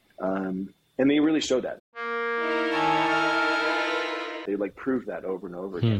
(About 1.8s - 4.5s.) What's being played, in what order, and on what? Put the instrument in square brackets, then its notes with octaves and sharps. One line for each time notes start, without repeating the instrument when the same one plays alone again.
[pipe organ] A#3
[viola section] D#4 E4 A#4
[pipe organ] D#3 A4 C#5 [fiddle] G#5
[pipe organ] A4 F6
[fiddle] F4 B4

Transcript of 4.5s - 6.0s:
They like proved that over and over again.